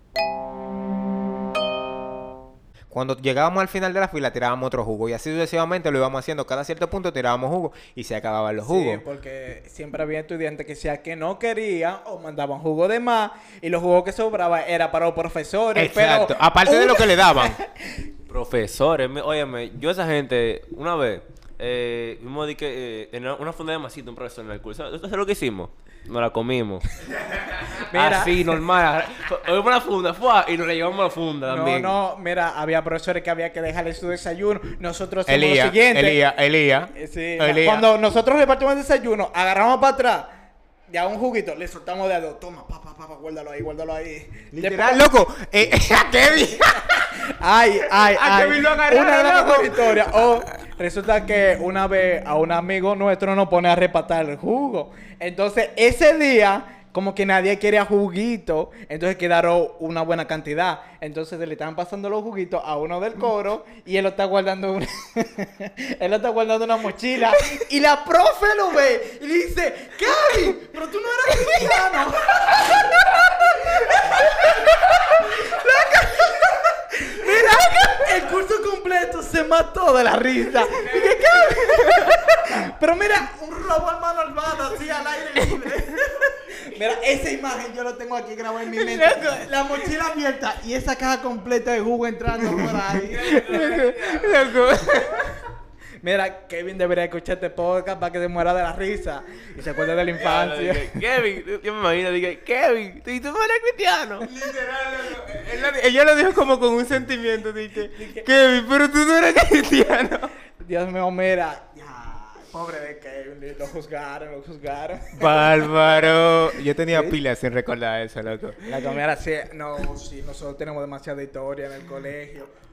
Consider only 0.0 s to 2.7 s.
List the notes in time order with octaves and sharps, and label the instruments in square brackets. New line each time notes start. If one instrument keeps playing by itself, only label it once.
[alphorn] C3 [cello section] G3 [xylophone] E5 G#5
[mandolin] D#5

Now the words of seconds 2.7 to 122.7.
Cuando llegábamos al final de la fila, tirábamos otro jugo. Y así sucesivamente lo íbamos haciendo. Cada cierto punto tirábamos jugo y se acababan los jugos. Sí, porque siempre había estudiantes que decían que no querían o mandaban jugo de más y los jugos que sobraban era para los profesores. Exacto. Pero Aparte de lo que le daban. Profesores, óyeme, yo esa gente, una vez, eh, vimos de que, eh, en una- funda de masita, un profesor en el curso. ¿Sabes sabes lo que hicimos? Nos la comimos. Mira. Así, normal. Oímos la funda, fue, y nos la llevamos a la funda No, también. no, mira, había profesores que había que dejarle su desayuno. Nosotros hacemos Elías, lo siguiente. Elías, Elías. Eh, sí, Elías. cuando nosotros repartimos el desayuno, agarramos para atrás, ya un juguito, le soltamos de a dos. Toma, papá, papá, guárdalo ahí, guárdalo ahí. Literal, loco. Eh, ¿A Kevin? Ay, ay, ay. Agarraron, Una de las mejores historias. O resulta que una vez a un amigo nuestro nos pone a repatar el jugo. Entonces, ese día, como que nadie quería juguito, entonces quedaron una buena cantidad. Entonces le estaban pasando los juguitos a uno del coro y él lo está guardando una... él lo está guardando una mochila y la profe lo ve y le dice, Kevin, pero tú no eres cristiano. Mira, el curso completo se mató de la risa. Dije, ¿qué? Pero mira, un robo a mano armada, así al aire libre. Mira, esa imagen yo lo tengo aquí grabado en mi mente. La mochila abierta y esa caja completa de jugo entrando por ahí. Mira, Kevin debería escuchar este podcast para que se muera de la risa y se acuerde de la infancia. dije, Kevin, yo me imagino, dije, Kevin, ¿y tú no eres cristiano? Literal, Ella lo dijo como con un sentimiento. Dije, Kevin, pero tú no eres cristiano. Dios mío, mira. Ya, pobre de Kevin, lo juzgaron, lo juzgaron. Bárbaro. Yo tenía pilas sin recordar eso, loco. La comida sí, no, sí, nosotros tenemos demasiada historia en el colegio.